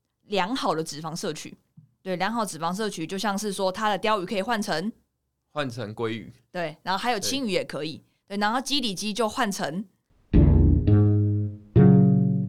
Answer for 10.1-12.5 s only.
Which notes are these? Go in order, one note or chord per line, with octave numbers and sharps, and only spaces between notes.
E1 A#1 E2 D3
G#2
A#2 C#3 F#3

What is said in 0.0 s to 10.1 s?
良好的脂肪摄取，对，良好脂肪摄取就像是说它的鲷鱼可以换成换成鲑鱼，对，然后还有青鱼也可以，对，对，然后基里鸡就换成。